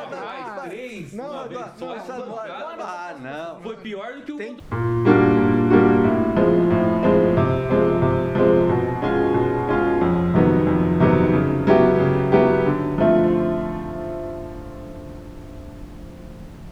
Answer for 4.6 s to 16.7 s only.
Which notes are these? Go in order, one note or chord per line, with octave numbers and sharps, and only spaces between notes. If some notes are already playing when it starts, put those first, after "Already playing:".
A#2
G3 A#3 D4 F#4
A#2
G3 A#3 D4 F#4
A2
F3 G#3 C4
A2
F3 G#3 C4
C3
F3 G#3 C4
C3
F3 G#3 C4
B2
G#3 C#4 F4 G#4
B2
G#3 C#4 F4 G#4
F2
C3 D#3 F#3 B3
F2
C3 D#3 F#3 B3
C#3
F#3 B3 E4 G4
C#3
F#3 B3 E4 G4
D3
F3 A3 C4 F4